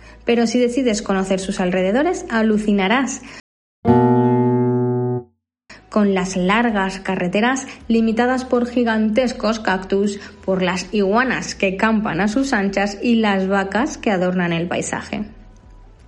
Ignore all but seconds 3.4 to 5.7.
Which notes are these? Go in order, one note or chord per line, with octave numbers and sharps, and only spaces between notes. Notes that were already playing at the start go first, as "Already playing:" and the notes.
B2 A#3